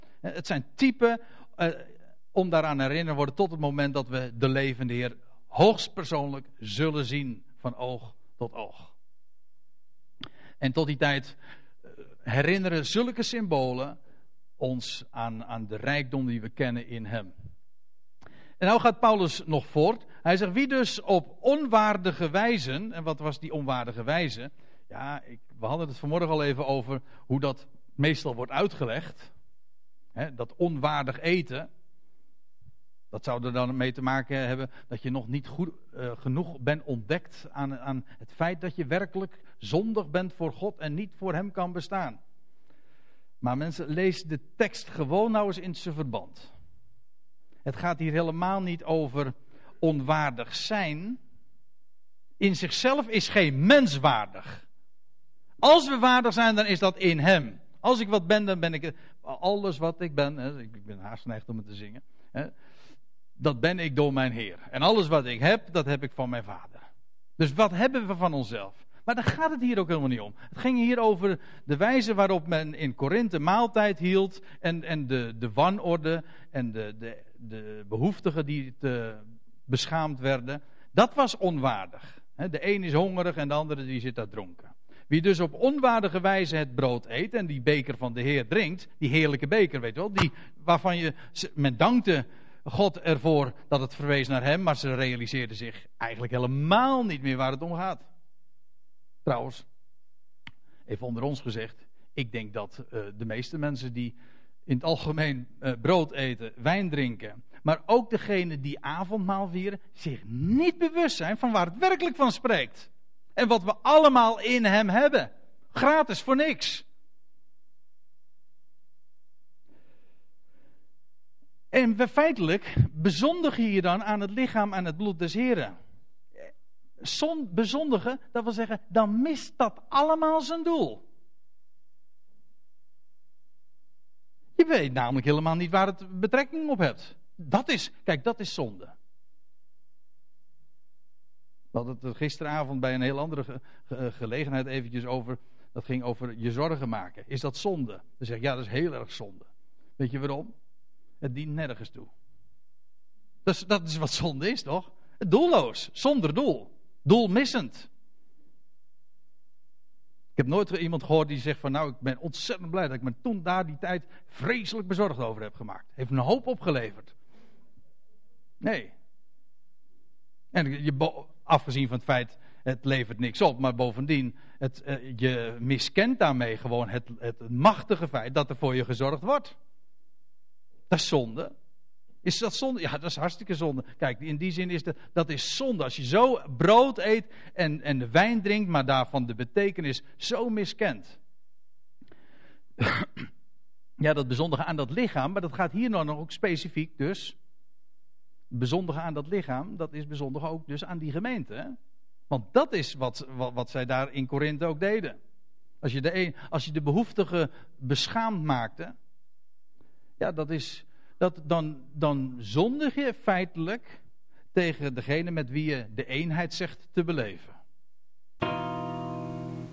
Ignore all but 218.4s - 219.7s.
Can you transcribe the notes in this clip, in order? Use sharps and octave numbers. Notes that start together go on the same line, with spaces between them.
B2 E3 D#4 F4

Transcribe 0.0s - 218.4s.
Eh, het zijn typen uh, om daaraan herinnerd worden tot het moment dat we de levende Heer hoogstpersoonlijk zullen zien van oog tot oog. En tot die tijd uh, herinneren zulke symbolen ons aan, aan de rijkdom die we kennen in Hem. En nou gaat Paulus nog voort. Hij zegt, wie dus op onwaardige wijze, en wat was die onwaardige wijze? Ja, ik, we hadden het vanmorgen al even over hoe dat meestal wordt uitgelegd. Dat onwaardig eten. Dat zou er dan mee te maken hebben dat je nog niet goed, uh, genoeg bent ontdekt aan, aan het feit dat je werkelijk zondig bent voor God en niet voor Hem kan bestaan. Maar mensen, lees de tekst gewoon nou eens in zijn verband. Het gaat hier helemaal niet over onwaardig zijn. In zichzelf is geen mens waardig. Als we waardig zijn, dan is dat in hem. Als ik wat ben, dan ben ik alles wat ik ben. Ik ben haast geneigd om het te zingen. Dat ben ik door mijn Heer. En alles wat ik heb, dat heb ik van mijn Vader. Dus wat hebben we van onszelf? Maar daar gaat het hier ook helemaal niet om. Het ging hier over de wijze waarop men in Korinthe maaltijd hield. En, en de, de wanorde en de, de, de behoeftigen die te beschaamd werden. Dat was onwaardig. De een is hongerig en de andere die zit daar dronken. Wie dus op onwaardige wijze het brood eet en die beker van de Heer drinkt, die heerlijke beker, weet je wel, die, waarvan je, men dankte God ervoor dat het verwees naar hem, maar ze realiseerden zich eigenlijk helemaal niet meer waar het om gaat. Trouwens, even onder ons gezegd, ik denk dat uh, de meeste mensen die in het algemeen uh, brood eten, wijn drinken, maar ook degenen die avondmaal vieren, zich niet bewust zijn van waar het werkelijk van spreekt. En wat we allemaal in hem hebben. Gratis voor niks. En we feitelijk bezondigen je dan aan het lichaam en het bloed des Heren zon, bezondigen, dat wil zeggen, dan mist dat allemaal zijn doel. Je weet namelijk helemaal niet waar het betrekking op hebt. Dat is, kijk, dat is zonde. We hadden het gisteravond bij een heel andere gelegenheid eventjes over. Dat ging over je zorgen maken. Is dat zonde? Dan zeg ik, ja, dat is heel erg zonde. Weet je waarom? Het dient nergens toe. Dat is, dat is wat zonde is, toch? Doelloos, zonder doel. Doelmissend. Ik heb nooit iemand gehoord die zegt van nou ik ben ontzettend blij dat ik me toen daar die tijd vreselijk bezorgd over heb gemaakt. Heeft een hoop opgeleverd. Nee. En je, afgezien van het feit het levert niks op, maar bovendien het, eh, je miskent daarmee gewoon het, het machtige feit dat er voor je gezorgd wordt. Dat is zonde. Is dat zonde? Ja, dat is hartstikke zonde. Kijk, in die zin is dat, dat is zonde. Als je zo brood eet en, en de wijn drinkt, maar daarvan de betekenis zo miskent. ja, dat bezondigen aan dat lichaam, maar dat gaat hier nou nog ook specifiek dus. Bezondigen aan dat lichaam, dat is bezondigen ook dus aan die gemeente. Want dat is wat, wat, wat zij daar in Korinthe ook deden. Als je de, als je de behoeftige beschaamd maakte, ja, dat is, dat, dan, dan zondig je feitelijk tegen degene met wie je de eenheid zegt te beleven.